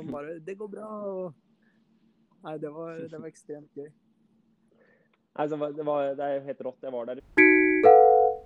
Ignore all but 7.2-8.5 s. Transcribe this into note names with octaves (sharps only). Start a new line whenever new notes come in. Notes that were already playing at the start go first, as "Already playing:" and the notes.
D#4 F#4 G#6 B6 C#7 D7
A4 B4 F5 F#5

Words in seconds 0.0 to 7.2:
Og bare 'Det går bra'. Og... Nei, det var, det var ekstremt gøy. Nei, det, var, det er helt rått. Jeg var der